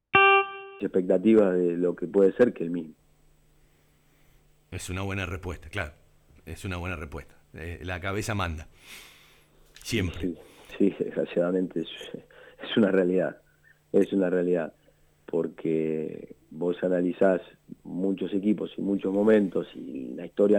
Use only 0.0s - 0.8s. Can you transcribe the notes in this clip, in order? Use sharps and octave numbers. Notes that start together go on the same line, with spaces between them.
G4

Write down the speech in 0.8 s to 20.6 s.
y expectativas de lo que puede ser que el mismo. Es una buena respuesta, claro. Es una buena respuesta. Eh, la cabeza manda. Siempre. Sí, sí, desgraciadamente es, es una realidad. Es una realidad. Porque vos analizás muchos equipos y muchos momentos y la historia